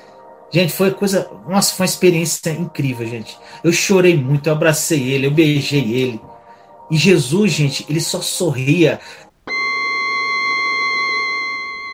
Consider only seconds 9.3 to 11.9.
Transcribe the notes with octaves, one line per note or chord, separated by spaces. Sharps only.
C#6 C7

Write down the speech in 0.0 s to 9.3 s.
Gente, foi coisa. Nossa, foi uma experiência incrível, gente. Eu chorei muito, eu abracei ele, eu beijei ele. E Jesus, gente, ele só sorria.